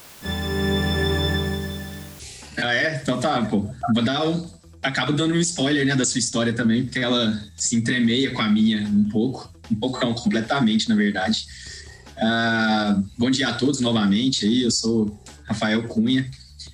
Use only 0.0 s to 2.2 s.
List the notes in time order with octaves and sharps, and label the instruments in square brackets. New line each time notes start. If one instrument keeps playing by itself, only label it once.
[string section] E2 D3 G3 A6